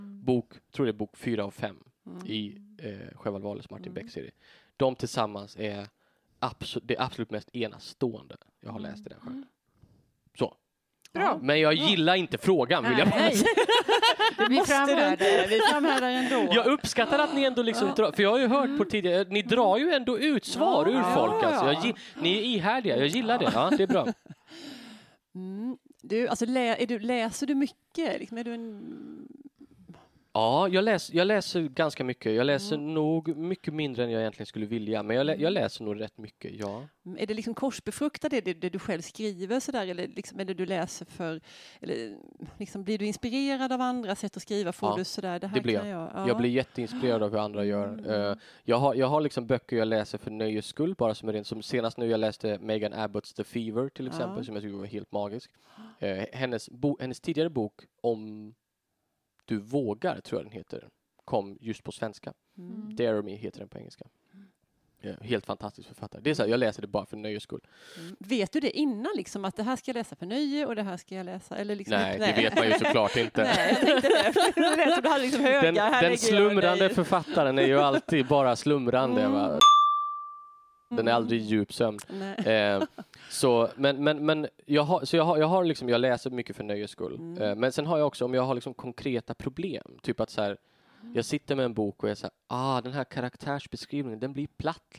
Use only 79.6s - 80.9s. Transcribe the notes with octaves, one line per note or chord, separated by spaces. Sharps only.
D6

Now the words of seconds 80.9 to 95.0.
den är aldrig i djup sömn. Nej. Eh, så men, men, men jag, har, så jag, har, jag, har liksom, jag läser mycket för nöjes skull. Eh, men sen har jag också, om jag har liksom konkreta problem, typ att så här, jag sitter med en bok och jag säger ah den här karaktärsbeskrivningen den blir platt